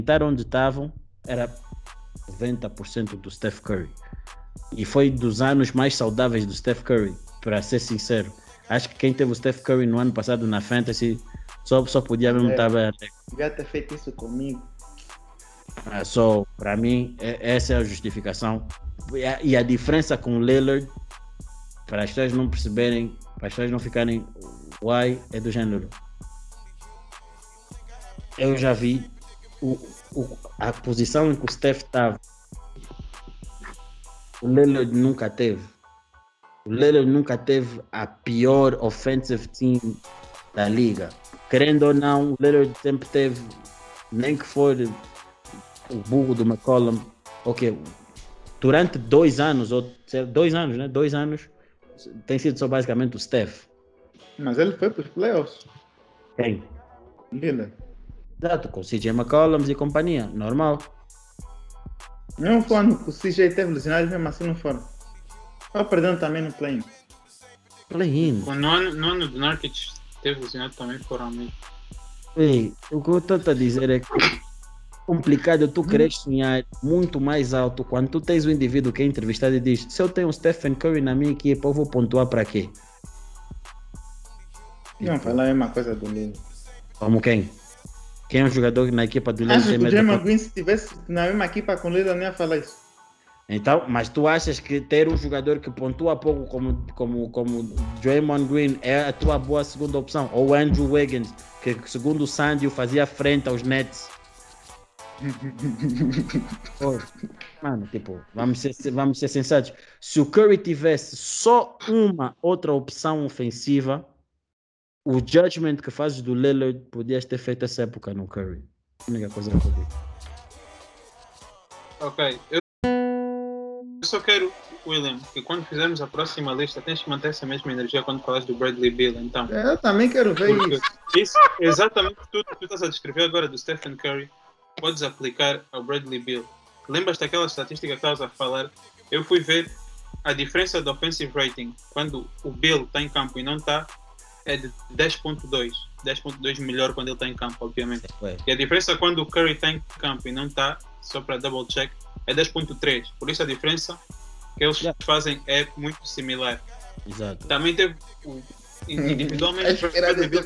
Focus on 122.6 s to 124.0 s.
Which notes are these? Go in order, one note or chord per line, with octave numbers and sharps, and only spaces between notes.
B3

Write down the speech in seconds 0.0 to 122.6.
estar onde estavam, era 90% do Steph Curry. E foi dos anos mais saudáveis do Steph Curry, para ser sincero. Acho que quem teve o Steph Curry no ano passado na Fantasy só, só podia mesmo É. estar bem. Devia ter feito isso comigo. Ah, só para mim é- essa é a justificação E a- e a diferença com o Lillard para as pessoas não perceberem para as pessoas não ficarem why é do gênero eu já vi o, o- a posição em que o Steph estava o Lillard nunca teve o Lillard nunca teve a pior offensive team da liga querendo ou não o Lillard sempre teve nem que for o burro do McCollum, ok, durante dois anos, ou dois anos, né? Dois anos, tem sido só basicamente o Steph. Mas ele foi para os playoffs. Quem? Lillard. Exato, com CJ McCollum e companhia, normal. Mesmo quando o CJ teve lesionados, mesmo assim não foram. Estava perdendo também no play. Play-in. No ano, no ano do Narkic teve lesionado também foram amigos. Ei, o que eu estou a dizer é que complicado tu queres sonhar muito mais alto quando tu tens um indivíduo que é entrevistado e diz se eu tenho um Stephen Curry na minha equipe, eu vou pontuar para quê? Não falar a mesma coisa do Lilo. Como quem? Quem é um jogador na equipa do Lillard Acho que o Draymond Green, se estivesse na mesma equipa com o Lilo, não ia falar isso. Então, mas tu achas que ter um jogador que pontua pouco como, como, como Draymond Green é a tua boa segunda opção? Ou Andrew Wiggins, que segundo o Sandy fazia frente aos Nets? Mano, tipo, vamos ser, vamos ser sensatos. Se o Curry tivesse só uma outra opção ofensiva, o judgment que fazes do Lillard podias ter feito essa época no Curry. A única coisa que eu digo. Ok, eu